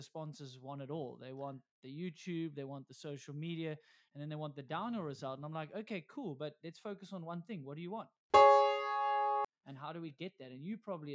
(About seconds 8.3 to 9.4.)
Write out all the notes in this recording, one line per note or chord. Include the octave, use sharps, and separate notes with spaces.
G#4 C#5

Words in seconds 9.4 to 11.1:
And how do we get that? And you probably,